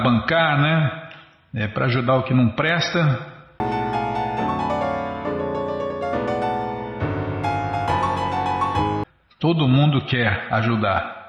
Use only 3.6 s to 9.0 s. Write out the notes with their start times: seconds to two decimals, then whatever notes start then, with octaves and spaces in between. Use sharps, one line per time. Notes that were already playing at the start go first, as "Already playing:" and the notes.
Already playing: B1 A2 G#3 F#5 A5
3.72 F#5 A5
3.93 F5 G#5
4.15 F#5 A5
4.37 F2 D3 F#3 A3 F#5 A5
4.48 A5 C#6
4.59 G#5 B5
4.70 D5 F#5
4.81 C#5 F5
5.25 F2 D3 F3 G#3 D5
5.39 C#5
5.55 C#5
5.68 D5
5.80 C#5
5.90 C#5
6.01 C#5 F5
6.13 B1 A2 G#3 B3 D5
6.27 D5 F#5
6.42 F#5 A5
7.00 G#1 F#2 D3
7.43 F5 G#5
7.73 F5 G#5
7.88 F#1 F#2 F3 G#5 B5
8.03 A5 C#6
8.17 G#5 B5
8.32 F#5 A5
8.46 G#5 B5
8.61 A5 C#6
8.75 G#1 G#2 G#3 G#5 B5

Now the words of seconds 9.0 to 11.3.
todo mundo quer ajudar.